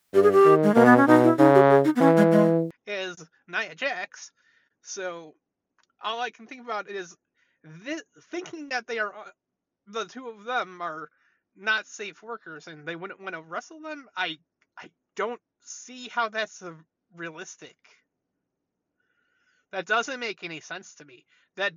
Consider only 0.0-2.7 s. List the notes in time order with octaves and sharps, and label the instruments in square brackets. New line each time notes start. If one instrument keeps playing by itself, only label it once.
[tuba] G2 [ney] G4
[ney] G#4
G4
[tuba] D#3
[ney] G#3
[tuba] B2 [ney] A#3
[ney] B3
C#4
[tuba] B2 [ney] D#4
[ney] E4
[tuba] C#3 [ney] D#4
[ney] G4
G#4
D#4
B3
[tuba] E3 [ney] C#4
[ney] G#3
G#3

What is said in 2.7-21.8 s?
as Nia Jax. So all I can think about is this, thinking that they are the two of them are not safe workers and they wouldn't want to wrestle them. I I don't see how that's realistic. That doesn't make any sense to me. That